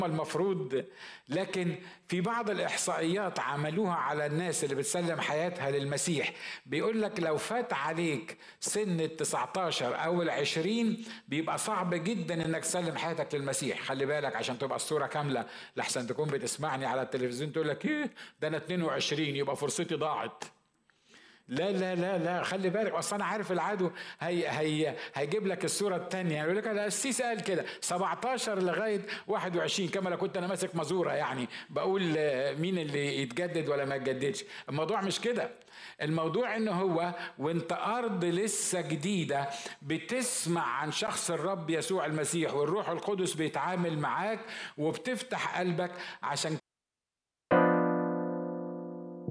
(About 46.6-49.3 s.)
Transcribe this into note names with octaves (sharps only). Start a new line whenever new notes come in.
F3 B3 D4 C5 D5 D#5